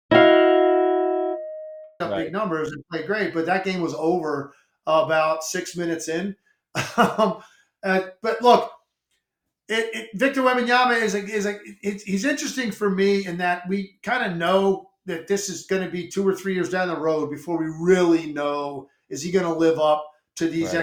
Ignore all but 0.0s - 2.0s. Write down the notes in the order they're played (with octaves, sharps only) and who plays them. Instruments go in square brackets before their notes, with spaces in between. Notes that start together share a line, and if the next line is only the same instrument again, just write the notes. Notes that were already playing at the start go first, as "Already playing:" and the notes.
[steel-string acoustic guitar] E4 F#4 [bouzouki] D#5 F5